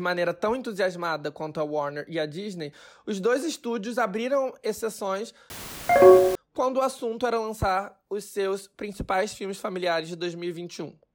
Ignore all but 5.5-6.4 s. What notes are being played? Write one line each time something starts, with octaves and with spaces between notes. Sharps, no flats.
F5
C#5
F#4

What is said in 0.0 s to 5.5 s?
maneira tão entusiasmada quanto a Warner e a Disney, os dois estúdios abriram exceções